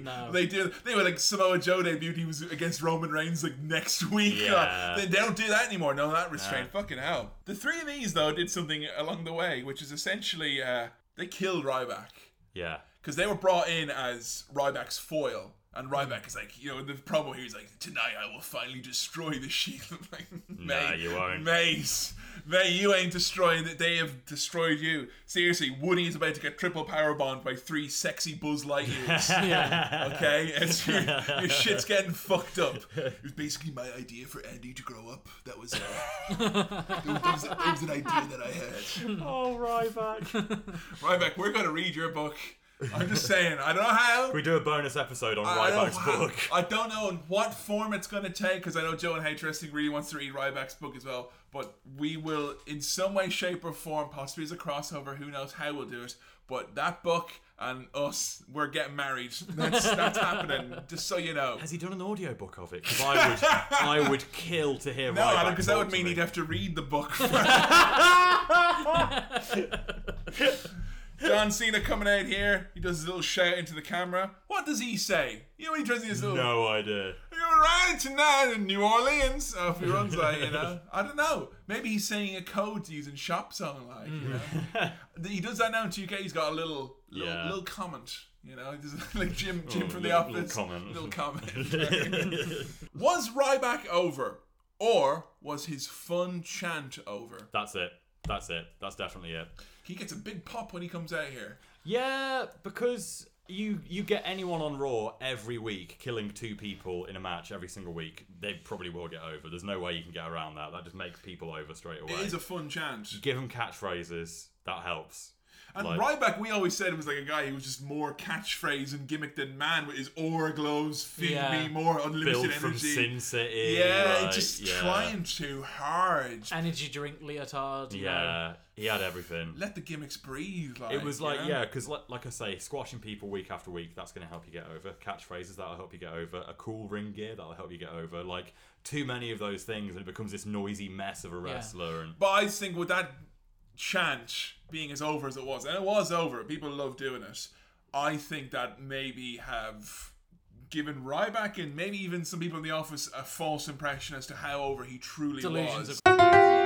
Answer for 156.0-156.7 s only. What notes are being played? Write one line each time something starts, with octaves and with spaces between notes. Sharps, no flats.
F#4
F4
G4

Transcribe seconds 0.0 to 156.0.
No. They did. They were like Samoa Joe debuted. He was against Roman Reigns like next week. Yeah. they, they don't do that anymore. No, that restraint. Nah. Fucking hell. The three of these though did something along the way, which is essentially uh, they killed Ryback Yeah. because they were brought in as Ryback's foil. And Ryback is like, you know, in the promo here, he's like, tonight I will finally destroy the Shield. like, Nah, you won't. Mate, mate, you ain't destroying it. They have destroyed you. Seriously, Woody is about to get triple power bombed by three sexy Buzz Lightyears. Yeah. Okay? It's, your, your shit's getting fucked up. It was basically my idea for Andy to grow up. That was, uh, that was, that was an idea that I had. Oh, Ryback. Ryback, we're going to read your book. I'm just saying, I don't know how. Can we do a bonus episode on I Ryback's book? I don't know in what form it's going to take because I know Joe and Hate Wrestling really wants to read Ryback's book as well. But we will, in some way, shape, or form, possibly as a crossover. Who knows how we'll do it? But that book and us, we're getting married. That's that's happening. Just so you know. Has he done an audio book of it? Because I would, I would kill to hear No, Ryback because that would mean me. he'd have to read the book. John Cena coming out here. He does his little shout into the camera. What does he say? You know when he in his little. No idea. You're right tonight in New Orleans. Oh, if he runs like, you know. I don't know. Maybe he's saying a code to use in shop song, like, you know. Mm. he does that now in 2K. He's got a little little, Yeah. little comment. You know, Just like Jim Jim Oh, from the office. little comment. Little comment. was Ryback over? Or was his fun chant over? That's it. That's it. That's definitely it. He gets a big pop when he comes out here. Yeah, because you you get anyone on Raw every week killing two people in a match every single week, they probably will get over. There's no way you can get around that. That just makes people over straight away. It is a fun chance. Give them catchphrases. That helps. And Like- Ryback, we always said was like a guy who was just more catchphrase and gimmick than man with his aura glows, feed Yeah. me more unlimited Built energy. from Sin City. Yeah, like, just yeah. trying too hard. Energy drink leotard. you know. Yeah, he had everything. Let the gimmicks breathe. Like, It was like, you know? yeah, because like, like I say, squashing people week after week, that's going to help you get over. Catchphrases, that'll help you get over. A cool ring gear, that'll help you get over. Like, too many of those things, and it becomes this noisy mess of a wrestler. And But I just think with that chant being as over as it was, and it was over, people love doing it. I think that maybe have given Ryback and maybe even some people in the office a false impression as to how over he truly Delusions was.